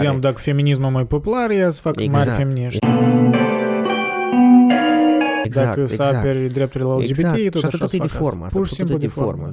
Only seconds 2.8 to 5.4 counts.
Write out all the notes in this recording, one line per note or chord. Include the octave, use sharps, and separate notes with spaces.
B2 D3 A#3 B3 A4 B4
A3 G4 A4 B4 C5 D5
F#4 G5
B3
D#4 A#4 B4 C#5 D5 F5
C#5 G#5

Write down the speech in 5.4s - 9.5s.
exact, dacă să exact. aperi drepturile la LGBT, exact. tot și asta așa tot să e de facă asta. formă. Asta Pur și simplu de formă.